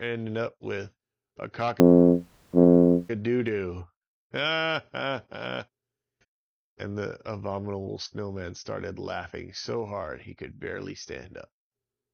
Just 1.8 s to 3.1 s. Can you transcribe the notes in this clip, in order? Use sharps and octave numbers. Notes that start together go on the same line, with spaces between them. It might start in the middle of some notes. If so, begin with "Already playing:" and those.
Already playing: F2
F2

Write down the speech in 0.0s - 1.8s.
ending up with a cock